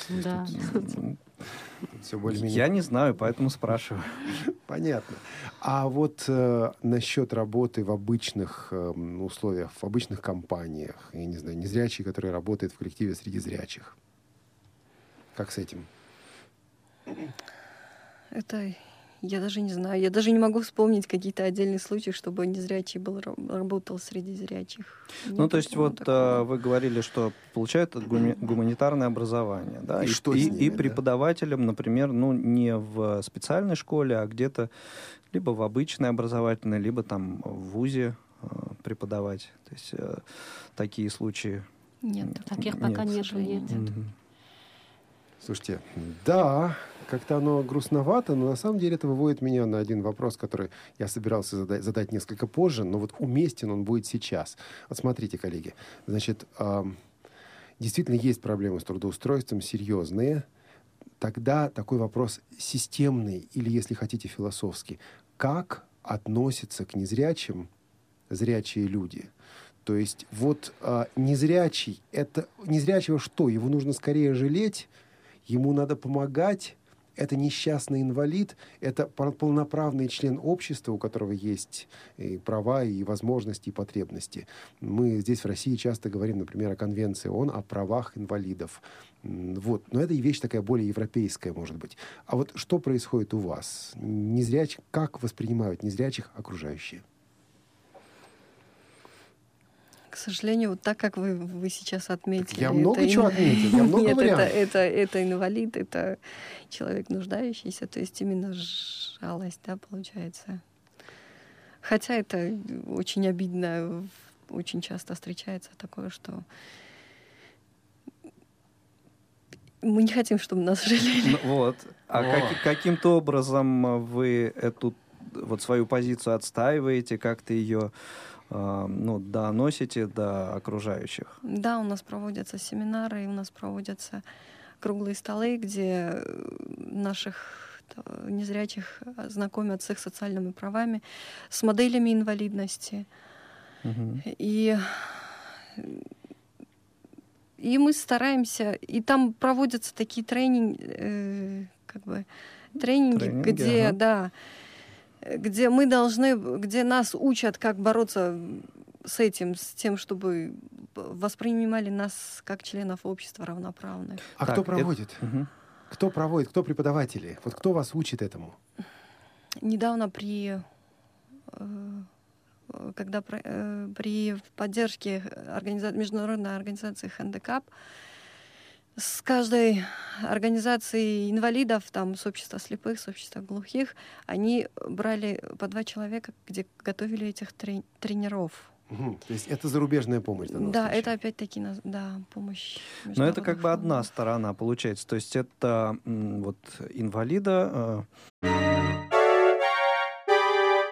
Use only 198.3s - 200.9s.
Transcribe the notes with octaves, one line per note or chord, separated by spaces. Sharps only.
F#2 D3 D#5 A#5 B6
F#4 A4 C#5 D5 E5 F5
C#5 F5 G5 A#5 C#6
G4 G#4 D5 G5 B5 D6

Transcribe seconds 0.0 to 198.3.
То есть Да. Тут, все более-менее Я не знаю, поэтому спрашиваю. понятно. А вот э, насчет работы в обычных э, условиях, в обычных компаниях, я не знаю, незрячий, который работает в коллективе среди зрячих. Как с этим? Это я даже не знаю. Я даже не могу вспомнить какие-то отдельные случаи, чтобы незрячий был, ра- работал среди зрячих. Ну, Нет то есть вот такого. а, вы говорили, что получают гуманитарное образование, да? И что с и, ними, и да? преподавателям, например, ну, не в специальной школе, а где-то либо в обычной образовательной, либо там в ВУЗе э, преподавать. То есть э, такие случаи. Нет. таких Нет, пока нету, нет. Мгм. Слушайте, да, как-то оно грустновато, но на самом деле это выводит меня на один вопрос, который я собирался задать, задать несколько позже, но вот уместен он будет сейчас. Вот смотрите, коллеги, значит, ам, действительно есть проблемы с трудоустройством, серьезные. Тогда такой вопрос системный или, если хотите, философский. Как относятся к незрячим зрячие люди? То есть вот а, незрячий, это незрячего что? Его нужно скорее жалеть, ему надо помогать, это несчастный инвалид, это пол- полноправный член общества, у которого есть и права, и возможности, и потребности. Мы здесь в России часто говорим, например, о Конвенции ООН о правах инвалидов. Вот. Но это и вещь такая более европейская, может быть. А вот что происходит у вас? Незрячих, как воспринимают незрячих окружающие? К сожалению, вот так, как вы, вы сейчас отметили. я много это чего ин- отметил, я много Нет, это, вариантов. это, это инвалид, это человек нуждающийся, то есть именно жалость, да, получается. Хотя это очень обидно, очень часто встречается такое, что мы не хотим, чтобы нас жалели. Ну, вот. А О. каки- каким-то образом вы эту вот свою позицию отстаиваете, как-то ее ну, доносите до окружающих? Да, у нас проводятся семинары, у нас проводятся круглые столы, где э, наших э, незрячих знакомят с их социальными правами, с моделями инвалидности. Мгм. И, и мы стараемся, и там проводятся такие тренинги, э, как бы тренинги, Тренинги, где, ага. да, э, где мы должны, где нас учат, как бороться с этим, с тем, чтобы воспринимали нас как членов общества равноправных. А Так, кто это- проводит? Мгм. Кто проводит? Кто преподаватели? Вот кто вас учит этому? Недавно при э, когда про- э, при поддержке организа- международной организации Handicap с каждой организацией инвалидов, там, с общества слепых, с общества глухих, они брали по два человека, где готовили этих трени- тренеров. Мгм. То есть это зарубежная помощь? Да, случае. это опять-таки да, помощь. Но это как бы одна сторона получается. То есть это вот инвалида э,